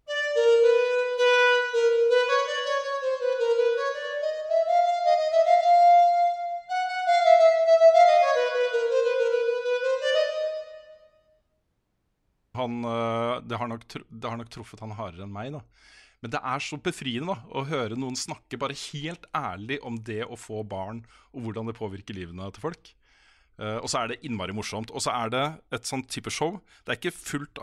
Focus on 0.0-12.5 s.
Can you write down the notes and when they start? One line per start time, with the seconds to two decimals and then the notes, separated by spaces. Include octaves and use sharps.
0.07 D5
0.35 A#4
0.62 B4
1.17 B4
1.73 A#4
2.09 B4
2.27 C#5
2.46 D5
2.64 C#5
2.83 C#5
3.01 C5
3.20 B4
3.38 A#4
3.56 B4
3.75 C#5
3.93 D5
4.21 D#5
4.48 E5
4.67 F5
4.85 F5
5.04 D#5
5.17 D#5
5.31 E5
5.45 F5
5.59 F5
6.69 F#5
6.87 F#5
7.06 F5
7.24 E5
7.38 E5
7.66 E5
7.79 E5
7.93 F5
8.07 D#5
8.21 C#5
8.34 B4
8.53 B4
8.72 A#4
8.90 C5
9.03 B4
9.17 A#4
9.31 B4
9.45 B4
9.63 B4
9.82 C5
10.00 D5
10.13 D#5